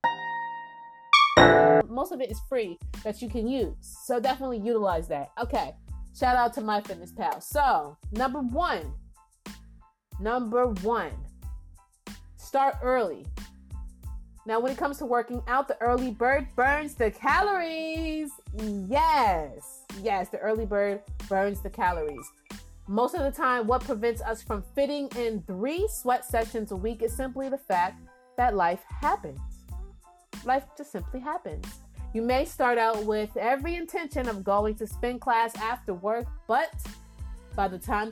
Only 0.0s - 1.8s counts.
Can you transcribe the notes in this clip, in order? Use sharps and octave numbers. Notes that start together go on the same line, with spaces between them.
A#5
C#6 D6
A#1 F2 D3 E3 A#6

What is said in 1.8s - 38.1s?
most of it is free that you can use. So definitely utilize that. Okay. Shout out to MyFitnessPal. So, number one, number one, start early. Now, when it comes to working out, the early bird burns the calories. Yes, yes, the early bird burns the calories. Most of the time, what prevents us from fitting in three sweat sessions a week is simply the fact that life happens. Life just simply happens. You may start out with every intention of going to spin class after work, but by the time